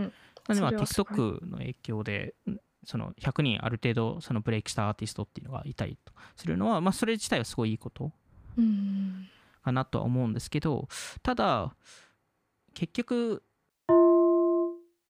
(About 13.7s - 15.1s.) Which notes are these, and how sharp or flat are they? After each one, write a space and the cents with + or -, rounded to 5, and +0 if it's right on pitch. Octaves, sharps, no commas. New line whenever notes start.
F4 -25 E5 -35 C6 +5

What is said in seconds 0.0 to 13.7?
なんでまあ TikTok の影響で、んその100人ある程度そのブレイクしたアーティストっていうのがいたりとするのは、まあそれ自体はすごいいいこと かなとは思うんですけど、ただ、結局、